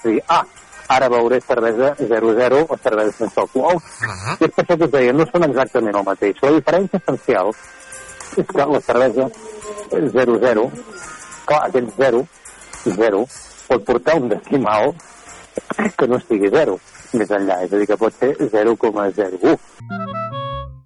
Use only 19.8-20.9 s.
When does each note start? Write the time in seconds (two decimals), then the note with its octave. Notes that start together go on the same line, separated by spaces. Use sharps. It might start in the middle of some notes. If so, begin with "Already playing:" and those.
Already playing: A#2
19.90 G3 F5
19.98 E5
20.06 C#5
20.11 A#2 E5
20.32 C3 C#5
20.53 C2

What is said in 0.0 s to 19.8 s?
dir, ah, ara beuré cervesa 00 o cervesa sense alcohol. I és per això que us deia, no són exactament el mateix. La diferència essencial és que la cervesa 00, clar, aquest 0, 0, pot portar un decimal que no estigui 0 més enllà, és a dir, que pot ser 0,01,